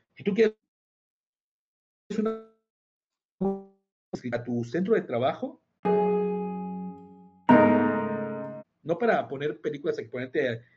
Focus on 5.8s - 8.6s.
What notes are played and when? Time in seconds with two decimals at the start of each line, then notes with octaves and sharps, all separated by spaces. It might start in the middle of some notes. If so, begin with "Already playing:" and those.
5.85 F#2 G#4
7.49 G#2 C#3 A3 B3 D#4 A#4 A#5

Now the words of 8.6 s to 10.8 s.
no para poner películas, que ponerte,